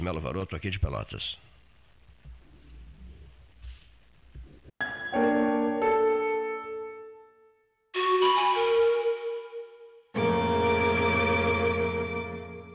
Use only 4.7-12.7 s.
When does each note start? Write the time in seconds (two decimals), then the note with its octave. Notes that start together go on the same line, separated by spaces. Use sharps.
4.81 G#6
5.12 A#3 D4 C#5 G5
5.82 A4
7.95 F#4
8.21 B5
8.36 G#5
8.55 A#4
10.13 F2 A2 C#3 A#3 D6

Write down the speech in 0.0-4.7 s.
Melo Varoto, aqui de Pelotas.